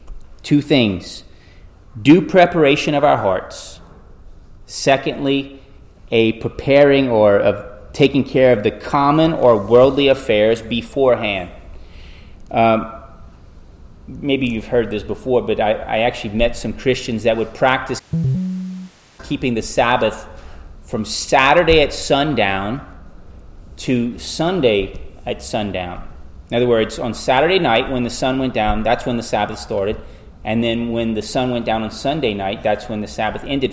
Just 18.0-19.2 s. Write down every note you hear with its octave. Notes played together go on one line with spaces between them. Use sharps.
E3
C3
F#3